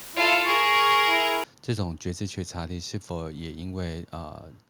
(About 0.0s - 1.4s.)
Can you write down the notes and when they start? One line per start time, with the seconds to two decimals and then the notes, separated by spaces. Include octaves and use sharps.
0.16 E4 F4 A4
0.47 G#4 A#4 C#6
1.09 E4